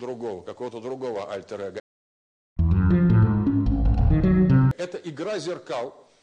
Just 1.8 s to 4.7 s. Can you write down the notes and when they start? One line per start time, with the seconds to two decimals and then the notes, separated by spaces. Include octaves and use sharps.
2.59 E2
2.71 F#2
2.90 F3
3.10 A2
3.22 G#2
3.47 C#4
3.66 G#1
3.85 G#1
3.98 D#1
4.10 D#3
4.23 F#3
4.50 C3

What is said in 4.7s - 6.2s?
Это игра зеркал,